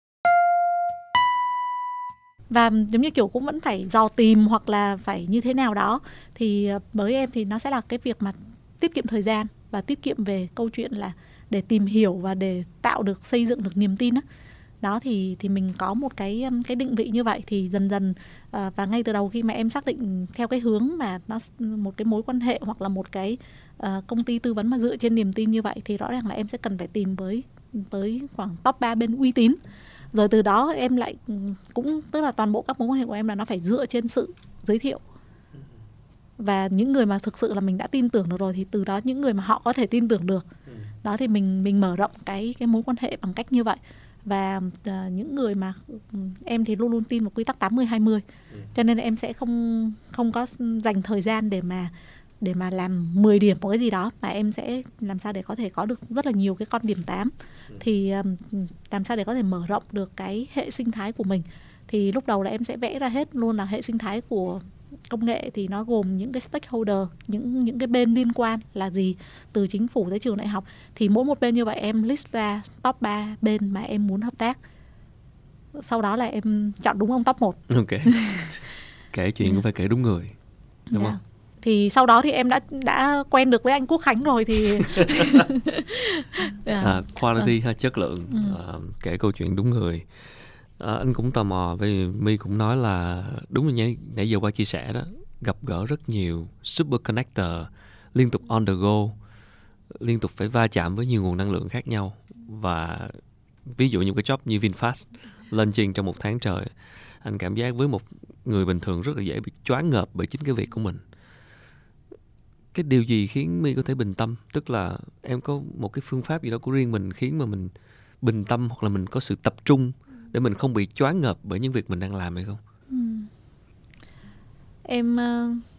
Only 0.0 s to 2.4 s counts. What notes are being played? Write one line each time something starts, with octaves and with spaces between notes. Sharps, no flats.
F5
B5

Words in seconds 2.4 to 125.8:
và giống như kiểu cũng vẫn phải dò tìm hoặc là phải như thế nào đó thì với em thì nó sẽ là cái việc mà tiết kiệm thời gian và tiết kiệm về câu chuyện là để tìm hiểu và để tạo được xây dựng được niềm tin á đó thì thì mình có một cái cái định vị như vậy thì dần dần uh, và ngay từ đầu khi mà em xác định theo cái hướng mà nó một cái mối quan hệ hoặc là một cái uh, công ty tư vấn mà dựa trên niềm tin như vậy thì rõ ràng là em sẽ cần phải tìm với tới khoảng top 3 bên uy tín. Rồi từ đó em lại cũng tức là toàn bộ các mối quan hệ của em là nó phải dựa trên sự giới thiệu. Và những người mà thực sự là mình đã tin tưởng được rồi thì từ đó những người mà họ có thể tin tưởng được. Ừ. đó thì mình mình mở rộng cái cái mối quan hệ bằng cách như vậy và uh, những người mà um, em thì luôn luôn tin vào quy tắc 80 20. Ừ. Cho nên là em sẽ không không có dành thời gian để mà để mà làm 10 điểm một cái gì đó mà em sẽ làm sao để có thể có được rất là nhiều cái con điểm 8 ừ. thì um, làm sao để có thể mở rộng được cái hệ sinh thái của mình thì lúc đầu là em sẽ vẽ ra hết luôn là hệ sinh thái của công nghệ thì nó gồm những cái stakeholder những những cái bên liên quan là gì từ chính phủ tới trường đại học. Thì mỗi một bên như vậy em list ra top 3 bên mà em muốn hợp tác. Sau đó là em chọn đúng ông top 1 ok. Kể chuyện cũng phải kể đúng người đúng Dạ. không? Thì sau đó thì em đã đã quen được với anh Quốc Khánh rồi thì Dạ. à, quality ha chất lượng Ừ. à, kể câu chuyện đúng người à, anh cũng tò mò vì my cũng nói là đúng như nãy, nãy giờ qua chia sẻ đó gặp gỡ rất nhiều super connector liên tục on the go liên tục phải va chạm với nhiều nguồn năng lượng khác nhau. Và ví dụ như cái job như VinFast lên trên trong một tháng trời anh cảm giác với một người bình thường rất là dễ bị choáng ngợp bởi chính cái việc của mình. Cái điều gì khiến My có thể bình tâm? Tức là em có một cái phương pháp gì đó của riêng mình khiến mà mình bình tâm hoặc là mình có sự tập trung để mình không bị choáng ngợp bởi những việc mình đang làm hay không? Ừ. Em ờ,